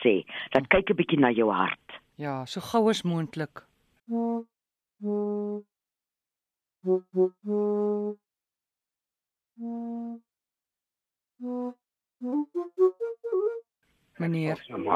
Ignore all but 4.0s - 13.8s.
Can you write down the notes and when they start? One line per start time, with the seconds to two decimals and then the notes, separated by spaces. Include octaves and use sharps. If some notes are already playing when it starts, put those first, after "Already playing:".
4.08 A#3
5.00 G#3
6.83 F#3
7.13 F#3
7.44 G#3
9.57 A#3
11.40 B3
12.21 B3
12.32 D4
12.54 F4
12.77 F#4
13.00 A#4
13.24 A#4
13.32 F#4
13.39 G#4
13.46 A#4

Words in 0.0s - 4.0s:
sê. Dat kyk 'n bietjie na jou hart. Ja, so gou as moontlik.